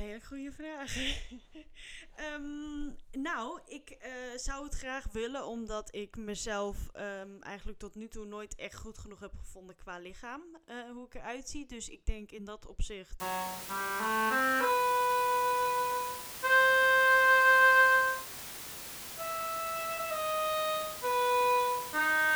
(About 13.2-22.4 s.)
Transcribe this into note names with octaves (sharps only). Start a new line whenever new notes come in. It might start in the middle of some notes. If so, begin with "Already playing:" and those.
Already playing: F#3
G3
A3
C4
B4
C5
E5
E5
D#5
B4
D#4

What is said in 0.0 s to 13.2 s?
hele goede vraag. Ehm, nou, ik eh, zou het graag willen omdat ik mezelf ehm, eigenlijk tot nu toe nooit echt goed genoeg heb gevonden qua lichaam, eh, hoe ik eruit zie. Dus ik denk in dat opzicht